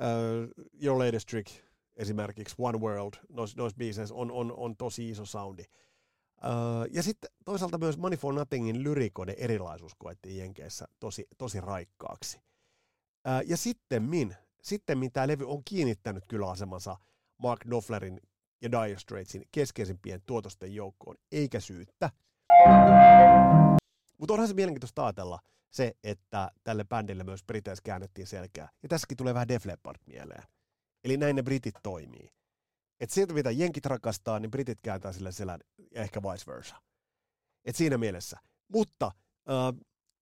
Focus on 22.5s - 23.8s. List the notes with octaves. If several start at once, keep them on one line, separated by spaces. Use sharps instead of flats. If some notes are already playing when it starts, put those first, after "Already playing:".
Already playing: F5 G#5
C5
C2
D#5
C2 F5
A#5
C2
C5
C2
D#3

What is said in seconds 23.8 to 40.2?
Mutta onhan se mielenkiintoista ajatella se, että tälle bändille myös Briteissä käännettiin selkää. Ja tässäkin tulee vähän Def Leppard mieleen. Eli näin ne britit toimii. Että sieltä mitä jenkit rakastaa, niin britit kääntää sille selän ja ehkä vice versa. Et siinä mielessä. Mutta äh,